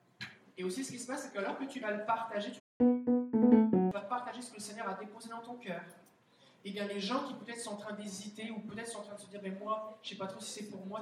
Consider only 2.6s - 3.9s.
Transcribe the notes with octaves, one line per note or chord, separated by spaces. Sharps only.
B3
B3
A3
B3
A3
F#3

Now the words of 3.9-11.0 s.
vas partager ce que le Seigneur a déposé dans ton cœur. Et eh bien, les gens qui peut-être sont en train d'hésiter ou peut-être sont en train de se dire, mais moi, je ne sais pas trop si c'est pour moi,